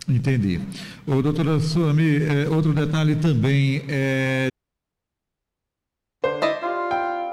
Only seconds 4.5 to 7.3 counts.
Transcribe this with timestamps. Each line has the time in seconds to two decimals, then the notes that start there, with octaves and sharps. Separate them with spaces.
6.24 D3 D4 C5 D#6
6.42 E4 D5 D#5
6.62 F4 G4 F5 C6
6.91 C4 B4 G5